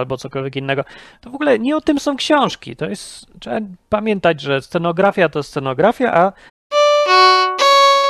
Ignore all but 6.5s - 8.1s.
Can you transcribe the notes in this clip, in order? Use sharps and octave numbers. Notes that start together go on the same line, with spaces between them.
D5
F#4
C#5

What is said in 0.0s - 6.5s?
albo cokolwiek innego. To w ogóle nie o tym są książki. To jest, trzeba pamiętać, że scenografia to scenografia, a